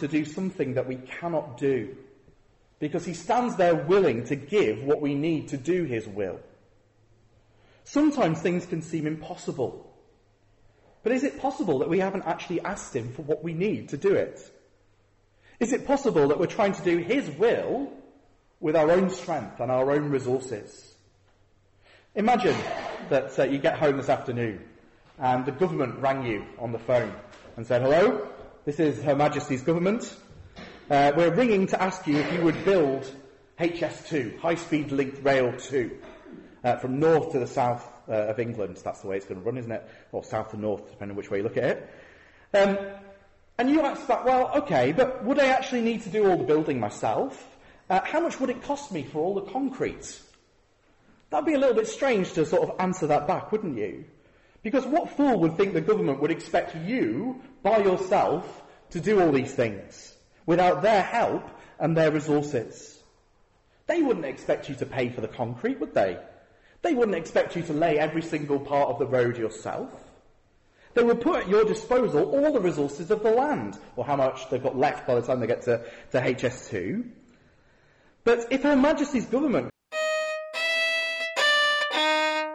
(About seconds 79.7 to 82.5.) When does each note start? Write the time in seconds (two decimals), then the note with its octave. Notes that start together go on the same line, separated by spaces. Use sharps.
79.93 D#5
80.54 E5
81.36 D5
81.93 D#4